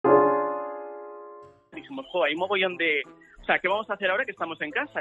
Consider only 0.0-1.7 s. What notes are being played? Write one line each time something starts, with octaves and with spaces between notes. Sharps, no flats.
C#4 D4 F4 G#4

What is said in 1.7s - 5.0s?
Dijimos, jo, hay mogollón de... O sea, ¿qué vamos a hacer ahora que estamos en casa?